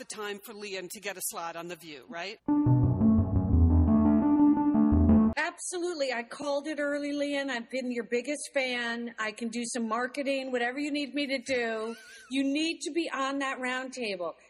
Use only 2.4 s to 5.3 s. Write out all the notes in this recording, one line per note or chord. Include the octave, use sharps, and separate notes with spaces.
D4
B2
F#2
A3
F#2
F#2
E2
D4
A3
D4
D4
D4
D4
A3
E2
A3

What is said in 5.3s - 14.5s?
Absolutely. I called it early, Lian. I've been your biggest fan. I can do some marketing, whatever you need me to do. You need to be on that round table.